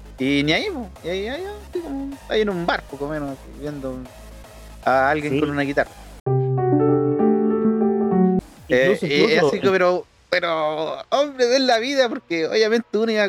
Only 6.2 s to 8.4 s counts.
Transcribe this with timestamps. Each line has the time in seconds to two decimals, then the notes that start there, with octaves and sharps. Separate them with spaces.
6.26 C3 G4
6.58 F#4
6.72 D4
6.79 A4
6.88 G4
7.19 A3 G4
7.50 A4
7.65 A3
7.81 G4
8.01 G4
8.11 F#3 F#4